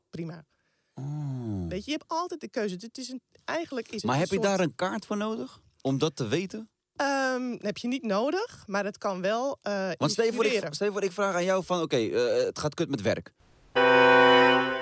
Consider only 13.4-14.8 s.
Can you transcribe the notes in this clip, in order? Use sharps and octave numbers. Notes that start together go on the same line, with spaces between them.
C3 F#4 B4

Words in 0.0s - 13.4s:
Prima. Oh. Weet je, je hebt altijd de keuze. Het is een, eigenlijk is het Maar heb je daar een kaart voor nodig? Om dat te weten? Ehm, heb je niet nodig, maar het kan wel eh Want stel je, voor, ik, stel je voor, ik vraag aan jou van, oké, eh, het gaat kut met werk.